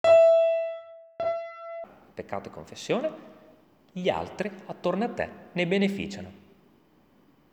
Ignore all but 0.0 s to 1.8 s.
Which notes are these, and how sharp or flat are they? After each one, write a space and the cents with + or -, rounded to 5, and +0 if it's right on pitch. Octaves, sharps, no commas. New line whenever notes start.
E5 +0
E5 +25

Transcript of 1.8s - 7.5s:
peccato e confessione, gli altri attorno a te ne beneficiano.